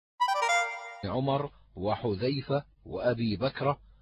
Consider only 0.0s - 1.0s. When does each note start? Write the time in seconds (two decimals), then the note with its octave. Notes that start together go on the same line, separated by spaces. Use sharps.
0.21 B5
0.28 G5
0.35 D5
0.42 A#4
0.48 F5